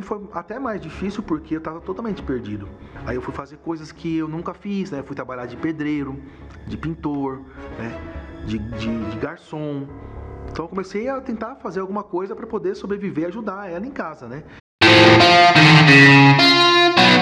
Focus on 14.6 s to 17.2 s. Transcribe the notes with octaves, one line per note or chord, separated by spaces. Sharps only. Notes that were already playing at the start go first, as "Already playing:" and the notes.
A2 F3
F3 F4
D3 D#3
C#3
F4
F#3 B3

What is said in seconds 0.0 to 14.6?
foi até mais difícil porque eu estava totalmente perdido. Aí eu fui fazer coisas que eu nunca fiz, né? fui trabalhar de pedreiro, de pintor, né? De, de, de garçom. Então eu comecei a tentar fazer alguma coisa para poder sobreviver, ajudar ela em casa, né?